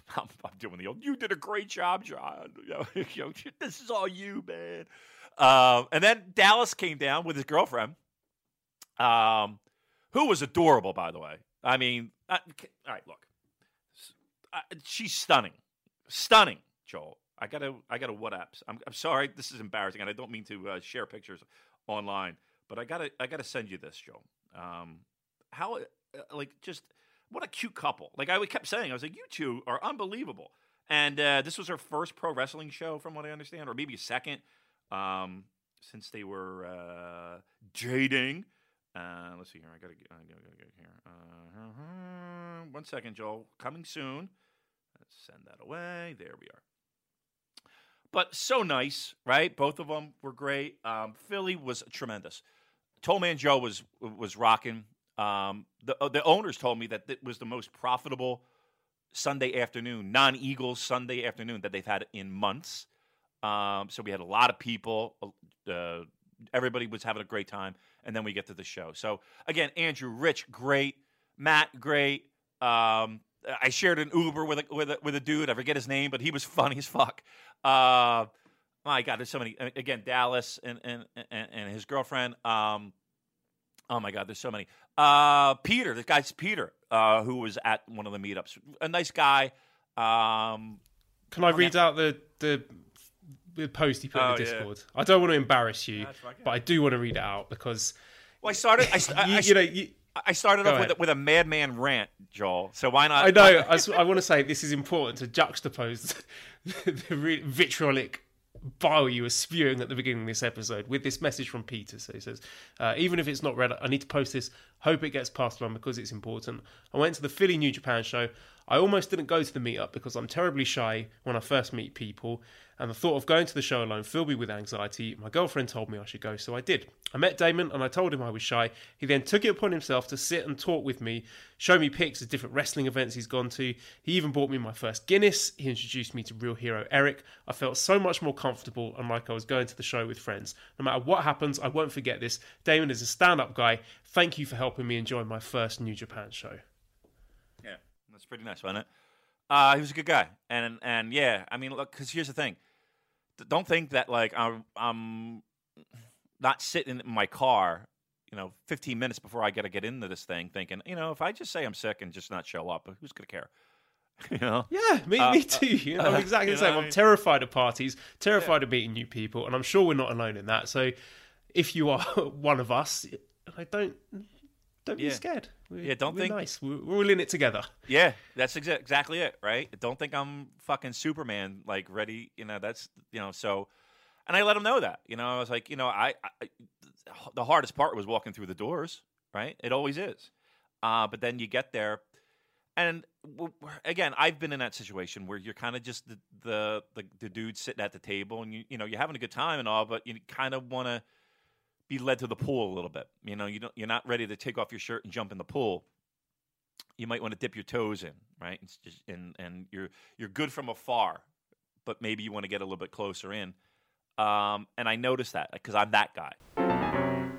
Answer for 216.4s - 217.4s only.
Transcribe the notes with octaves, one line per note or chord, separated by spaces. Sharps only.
F#3 C4 C#4 F4 A4
B1 A5
D#2 G#5
F#2 C3 C#5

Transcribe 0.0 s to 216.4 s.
I'm, I'm doing the old, you did a great job, John. This is all you, man. Um, and then Dallas came down with his girlfriend, um, who was adorable, by the way. I mean, uh, all right, look. uh, she's stunning, stunning, Joel. I gotta, I gotta WhatsApps. I'm, I'm sorry, this is embarrassing, and I don't mean to uh, share pictures online, but I gotta, I gotta send you this, Joe. Um, how, like, just what a cute couple. Like I kept saying, I was like, you two are unbelievable. And uh, this was her first pro wrestling show, from what I understand, or maybe second, um, since they were uh, dating. Uh, let's see here. I gotta get, I gotta get here. Uh, one second, Joel. Coming soon. Let's send that away. There we are. But so nice, right? Both of them were great. Um, Philly was tremendous. Toll Man Joe was was rocking. Um, the the owners told me that it was the most profitable Sunday afternoon, non Eagles Sunday afternoon that they've had in months. Um, so we had a lot of people. Uh, everybody was having a great time, and then we get to the show. So again, Andrew, Rich, great. Matt, great. Um, I shared an Uber with a, with a, with a dude. I forget his name, but he was funny as fuck. Uh, my God, there's so many. Again, Dallas and and and, and his girlfriend. Um, oh my God, there's so many. Uh, Peter, this guy's Peter, uh, who was at one of the meetups. A nice guy. Um, Can I read out the the the post he put Oh, in the yeah. Discord? I don't want to embarrass you, but I do want to read it out because well, I started. I, you, I, you know. You, I started off with a, with a madman rant, Joel. So why not? I know. I, I want to say this is important to juxtapose the re- vitriolic bile you were spewing at the beginning of this episode with this message from Peter. So he says, uh, even if it's not read, I need to post this. Hope it gets passed on because it's important. I went to the Philly New Japan show. I almost didn't go to the meetup because I'm terribly shy when I first meet people, and the thought of going to the show alone filled me with anxiety. My girlfriend told me I should go, so I did. I met Damon and I told him I was shy. He then took it upon himself to sit and talk with me, show me pics of different wrestling events he's gone to. He even bought me my first Guinness. He introduced me to real hero Eric. I felt so much more comfortable and like I was going to the show with friends. No matter what happens, I won't forget this. Damon is a stand up guy. Thank you for helping me enjoy my first New Japan show. Yeah, that's pretty nice, wasn't it? Uh, he was a good guy, and and yeah, I mean, look, because here's the thing: don't think that like I'm I'm not sitting in my car, you know, 15 minutes before I got to get into this thing, thinking, you know, if I just say I'm sick and just not show up, who's gonna care? you know? Yeah, me, me too. You know, I'm exactly the same. know what I I'm terrified of parties, terrified of meeting new people, and I'm sure we're not alone in that. So, if you are one of us, I don't don't Yeah. be scared. We're, Yeah, don't think- nice. We're, we're all in it together. Yeah, that's exa- exactly it, right? Don't think I'm fucking Superman, like ready. You know, that's you know. So, and I let him know that. You know, I was like, you know, I, I the hardest part was walking through the doors, right? It always is. Uh, but then you get there, and again, I've been in that situation where you're kind of just the, the the the dude sitting at the table, and you you know you're having a good time and all, but you kind of want to be led to the pool a little bit. You know, you don't, you're not ready to take off your shirt and jump in the pool you might want to dip your toes in, right? It's just, and and you're you're good from afar, but maybe you want to get a little bit closer in. Um, and I noticed that because I'm that guy.